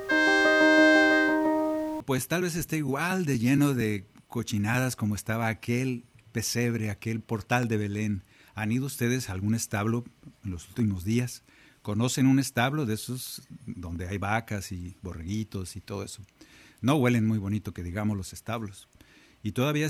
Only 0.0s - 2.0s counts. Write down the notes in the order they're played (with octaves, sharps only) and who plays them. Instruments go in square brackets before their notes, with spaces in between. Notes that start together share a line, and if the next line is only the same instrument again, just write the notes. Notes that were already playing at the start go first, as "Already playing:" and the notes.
Already playing: [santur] G4 D#5
[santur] D#4 [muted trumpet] C5
[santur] G4
D#5
D#4
D#4
G4
D#5
D#4
D#4